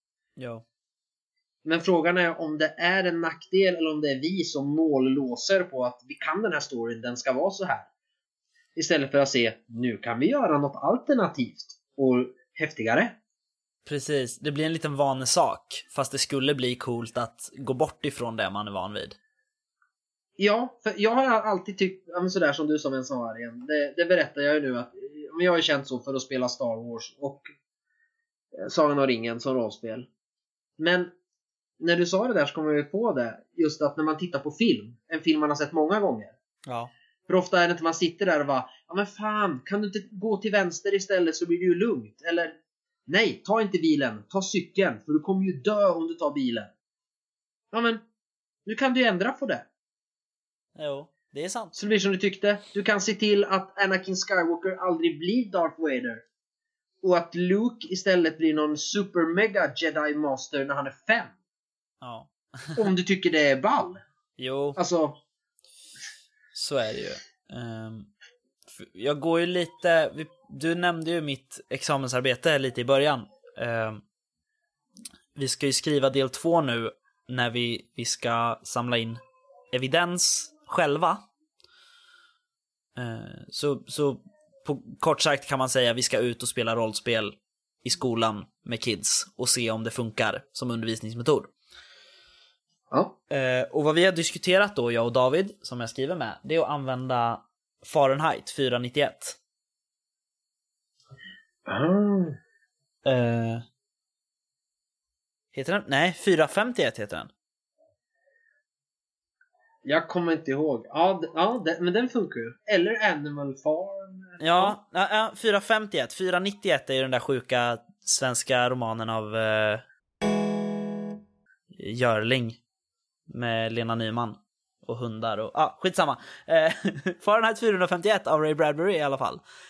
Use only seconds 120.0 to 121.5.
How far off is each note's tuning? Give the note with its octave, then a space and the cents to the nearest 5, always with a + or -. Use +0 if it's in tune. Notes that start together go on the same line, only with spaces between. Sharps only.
E3 +0 G#3 +0 F#4 +5